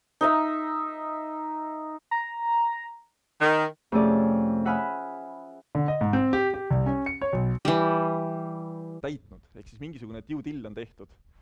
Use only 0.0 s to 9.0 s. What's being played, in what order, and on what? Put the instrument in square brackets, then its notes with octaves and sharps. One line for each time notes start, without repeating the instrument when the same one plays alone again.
[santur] D#4 D#5 E5
[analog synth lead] A#5
[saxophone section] D#3
[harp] F2 C3 A3 C#4 G#4 D5
E5 F#5 G#5 B5 D#6 F6
[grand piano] D3
D#5
G#2
C4
G4
G4
C2
C#4
C#7
C#5
B1
[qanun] E3 G3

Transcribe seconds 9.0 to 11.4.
täitnud, ehk siis mingisugune due deal on tehtud.